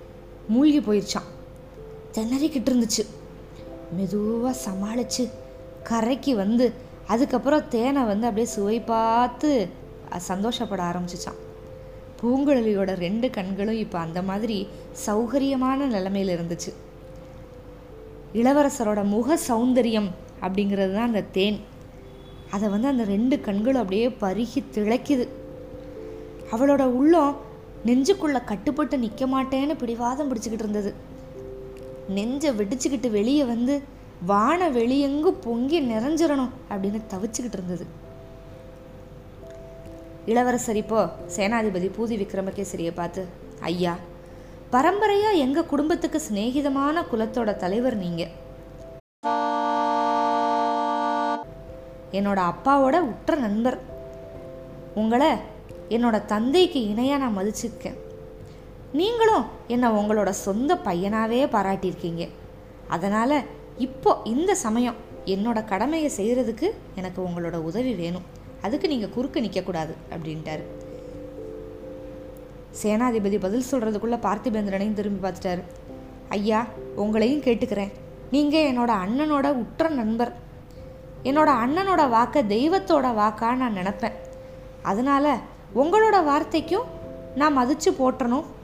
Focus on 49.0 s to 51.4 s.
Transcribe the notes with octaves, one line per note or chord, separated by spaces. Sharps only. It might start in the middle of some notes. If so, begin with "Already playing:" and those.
A#3 D4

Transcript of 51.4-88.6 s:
என்னோட அப்பாவோட உற்ற நண்பர். உங்களை என்னோட தந்தைக்கு இணையாக நான் மதிச்சிருக்கேன். நீங்களும் என்னை உங்களோட சொந்த பையனாகவே பாராட்டியிருக்கீங்க. அதனால் இப்போ இந்த சமயம் என்னோட கடமையை செய்கிறதுக்கு எனக்கு உங்களோட உதவி வேணும். அதுக்கு நீங்கள் குறுக்க நிற்கக்கூடாது அப்படின்ட்டாரு. சேனாதிபதி பதில் சொல்கிறதுக்குள்ளே பார்த்திபேந்திரனையும் திரும்பி பார்த்துட்டாரு. ஐயா உங்களையும் கேட்டுக்கிறேன். நீங்கள் என்னோட அண்ணனோட உற்ற நண்பர். என்னோட அண்ணனோட வாக்கை தெய்வத்தோட வாக்காக நான் நினப்பேன். அதனால் உங்களோட வார்த்தைக்கும் நான் மதித்து போட்டணும்